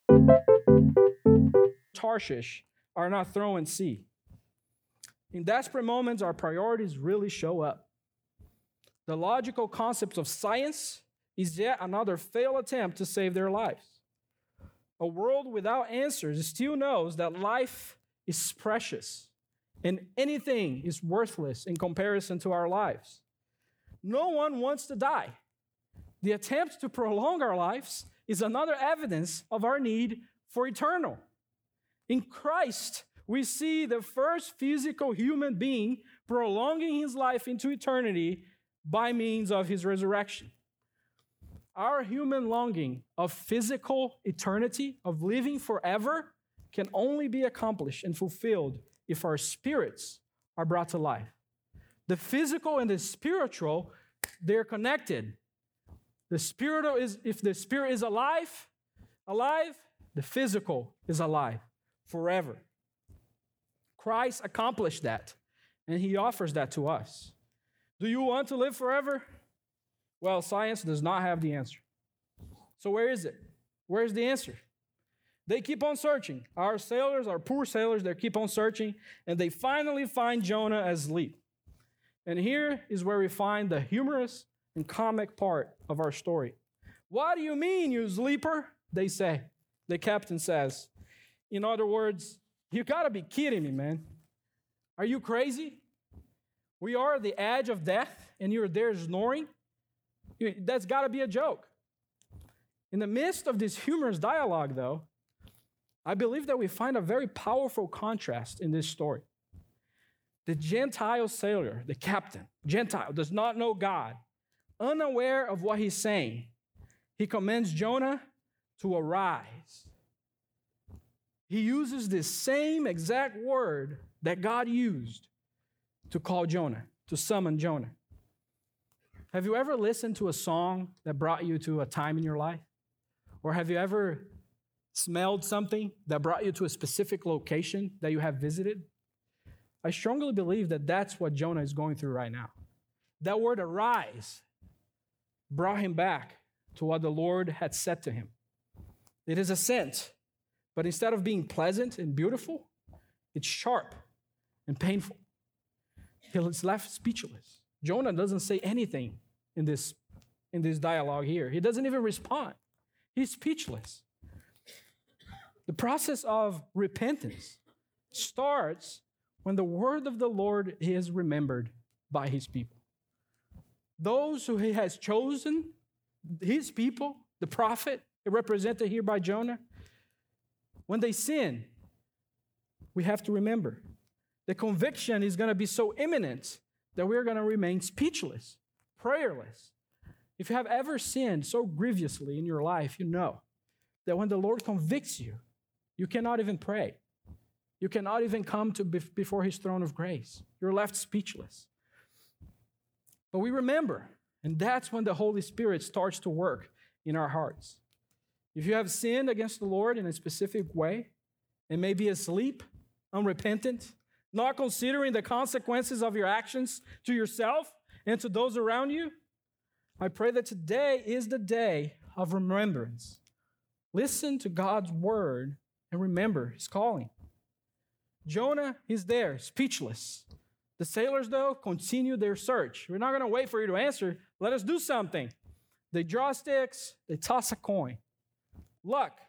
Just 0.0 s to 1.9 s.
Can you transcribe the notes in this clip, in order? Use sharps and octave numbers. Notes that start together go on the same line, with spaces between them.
F2 D3 A3 C4 G4 B4
C5 E5
A4 C5
F2 D3 A3 C4 G4 B4
G4 B4
F2 D3 A3 C4 A4
G4 B4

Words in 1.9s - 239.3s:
Tarshish are not thrown in sea. In desperate moments, our priorities really show up. The logical concept of science is yet another failed attempt to save their lives. A world without answers still knows that life is precious and anything is worthless in comparison to our lives. No one wants to die. The attempt to prolong our lives is another evidence of our need for eternal. In Christ, we see the first physical human being prolonging his life into eternity by means of his resurrection. Our human longing of physical eternity, of living forever, can only be accomplished and fulfilled if our spirits are brought to life. The physical and the spiritual, they're connected. The spiritual is if the spirit is alive, alive, the physical is alive forever. Christ accomplished that, and he offers that to us. Do you want to live forever? Well, science does not have the answer. So, where is it? Where's the answer? They keep on searching. Our sailors, our poor sailors, they keep on searching, and they finally find Jonah asleep. And here is where we find the humorous and comic part of our story. What do you mean, you sleeper? They say. The captain says. In other words, you gotta be kidding me, man. Are you crazy? We are at the edge of death, and you're there snoring? That's gotta be a joke. In the midst of this humorous dialogue, though, I believe that we find a very powerful contrast in this story. The Gentile sailor, the captain, Gentile, does not know God, unaware of what he's saying. He commends Jonah to arise. He uses this same exact word that God used to call Jonah, to summon Jonah. Have you ever listened to a song that brought you to a time in your life? Or have you ever smelled something that brought you to a specific location that you have visited? I strongly believe that that's what Jonah is going through right now. That word arise brought him back to what the Lord had said to him. It is a scent, but instead of being pleasant and beautiful, it's sharp and painful. He's left speechless. Jonah doesn't say anything in this, in this dialogue here. He doesn't even respond. He's speechless. The process of repentance starts when the word of the Lord is remembered by his people. Those who he has chosen, his people, the prophet, represented here by Jonah, when they sin, we have to remember the conviction is going to be so imminent that we're going to remain speechless, prayerless. If you have ever sinned so grievously in your life, you know that when the Lord convicts you, you cannot even pray. You cannot even come to before his throne of grace. You're left speechless. But we remember, and that's when the Holy Spirit starts to work in our hearts. If you have sinned against the Lord in a specific way, and may be asleep, unrepentant, not considering the consequences of your actions to yourself and to those around you, I pray that today is the day of remembrance. Listen to God's word and remember his calling. Jonah is there, speechless. The sailors, though, continue their search. We're not going to wait for you to answer. Let us do something. They draw sticks, they toss a coin. Luck